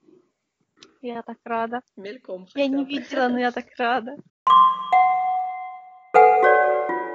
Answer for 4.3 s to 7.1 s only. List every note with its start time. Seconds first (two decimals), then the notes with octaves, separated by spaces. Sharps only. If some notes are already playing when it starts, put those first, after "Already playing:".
4.47 C6 D6
4.93 F#5
6.14 A4 B4 F#5 G#5
6.43 F#4 C#5 D5
6.89 F4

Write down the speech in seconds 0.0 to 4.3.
Я так рада. Мельком. Я не видела, но я так рада.